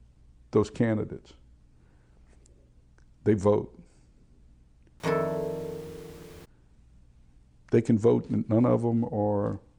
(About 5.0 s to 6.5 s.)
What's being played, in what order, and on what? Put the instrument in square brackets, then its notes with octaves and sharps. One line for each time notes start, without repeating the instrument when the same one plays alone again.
[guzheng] F2 D#3 D4 E4 A4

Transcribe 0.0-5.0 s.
those candidates. They vote.